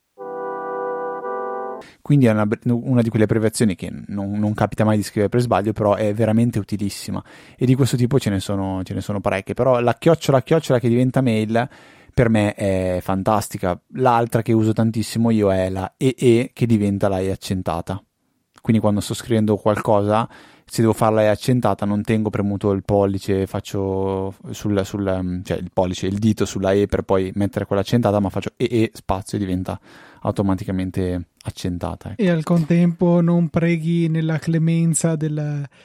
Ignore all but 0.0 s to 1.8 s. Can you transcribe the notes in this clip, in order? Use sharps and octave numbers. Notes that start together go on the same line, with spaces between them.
G2 E3 B3 G4 B4
B2 A3 C4 G4 B4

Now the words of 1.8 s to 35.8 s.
Quindi è una, una di quelle abbreviazioni che non, non, capita mai di scrivere per sbaglio, però è veramente utilissima. E di questo tipo ce ne sono, ce ne sono parecchie. Però la chiocciola chiocciola che diventa mail per me è fantastica. L'altra che uso tantissimo io è la EE che diventa la E accentata. Quindi quando sto scrivendo qualcosa se devo farla è accentata non tengo premuto il pollice, faccio sul, sul, mm, cioè il pollice, il dito sulla E per poi mettere quella accentata, ma faccio E E spazio e diventa automaticamente accentata. Ecco. E al contempo non preghi nella clemenza del,